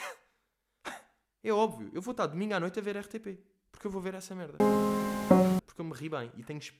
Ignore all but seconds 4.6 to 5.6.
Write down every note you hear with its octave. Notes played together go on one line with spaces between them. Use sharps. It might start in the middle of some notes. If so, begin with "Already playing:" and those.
Already playing: G#3 C4
F#3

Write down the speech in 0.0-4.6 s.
é óbvio, eu vou estar domingo à noite a ver RTP. Porque eu vou ver essa merda.